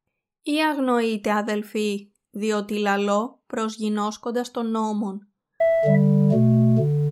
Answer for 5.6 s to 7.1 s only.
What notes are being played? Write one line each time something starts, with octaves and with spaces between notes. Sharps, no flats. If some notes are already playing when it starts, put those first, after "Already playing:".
Already playing: E5
D3 G3
B2 A3
D3